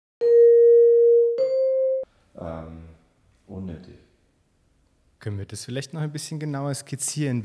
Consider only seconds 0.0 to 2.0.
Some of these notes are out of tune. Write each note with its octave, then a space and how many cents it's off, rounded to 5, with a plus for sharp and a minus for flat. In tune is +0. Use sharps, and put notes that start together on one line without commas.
A#4 +10
C5 +15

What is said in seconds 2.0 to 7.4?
ähm, unnötig. Können wir das vielleicht noch ein bisschen genauer skizzieren,